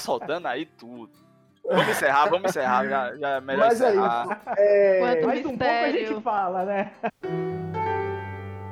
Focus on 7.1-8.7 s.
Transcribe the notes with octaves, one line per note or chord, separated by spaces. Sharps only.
E3 F#4
G2
A4
G4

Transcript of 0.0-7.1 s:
soltando aí tudo. Vamos encerrar, vamos encerrar, já, já é melhor mas encerrar. Aí, é... Quanto mais um pouco a gente fala, né?